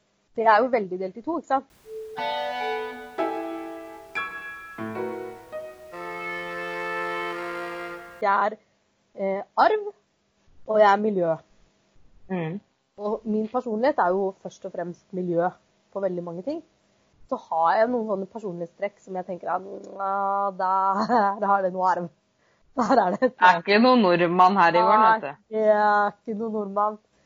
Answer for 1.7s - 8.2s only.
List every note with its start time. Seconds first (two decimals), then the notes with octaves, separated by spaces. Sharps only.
1.85 A4
2.18 B3 D5 F5 F#5 A5
2.60 A4 G#5
3.18 E4 G4 A4 E5 G#5
4.15 C#6 E6 G#6 D7
4.78 A2
4.95 F#4 A#4 B4
5.52 D#5
5.93 F3 A4
7.33 A#3 F5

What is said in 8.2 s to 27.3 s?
Jeg er eh, arv, og jeg er miljø. Mm. Og min personlighet er jo først og fremst miljø på veldig mange ting. Så har jeg noen sånne personlighetstrekk som jeg tenker at «Nja, der har det noe arv. Der er det et Det er ikke noen nordmann her i gården, vet du. Det er ikke noen nordmann.